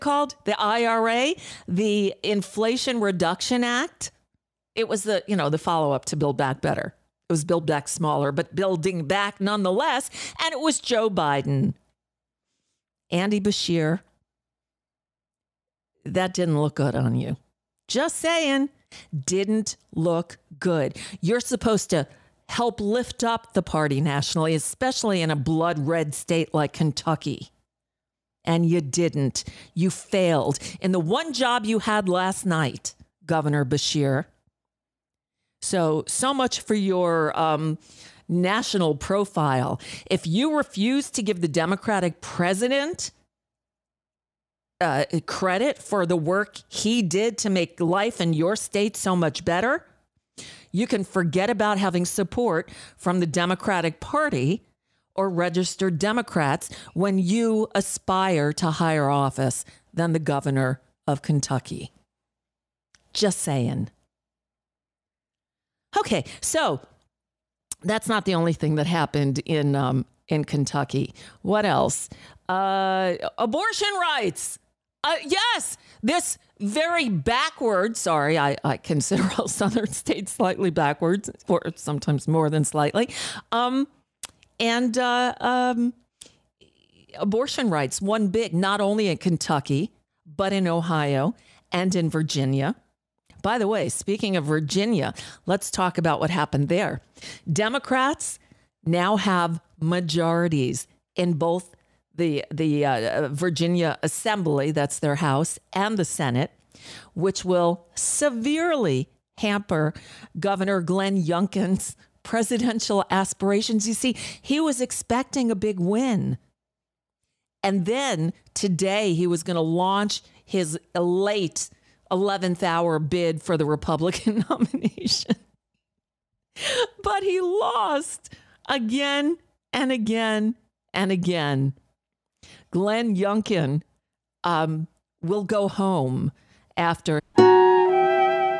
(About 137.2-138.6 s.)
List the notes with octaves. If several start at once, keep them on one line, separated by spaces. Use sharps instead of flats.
F#4 G#5 A#5
E5 G5